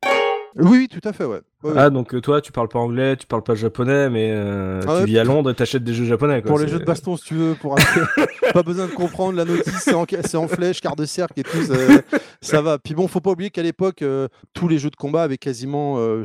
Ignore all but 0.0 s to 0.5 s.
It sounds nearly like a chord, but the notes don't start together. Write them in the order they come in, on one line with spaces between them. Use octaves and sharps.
G5 C#5 A#4 G#4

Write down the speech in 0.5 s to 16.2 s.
Oui, oui, tout à fait, ouais. Ouais, ouais. Ah, donc euh, toi, tu parles pas anglais, tu parles pas japonais, mais euh, Ah tu ouais, vis à Londres et t'achètes des jeux japonais. Quoi. pour les jeux de baston, si tu veux, pour pas besoin de comprendre la notice, c'est en, flèche, quart de cercle et tout, ça, ça va. Puis bon, faut pas oublier qu'à l'époque, euh, tous les jeux de combat avaient quasiment,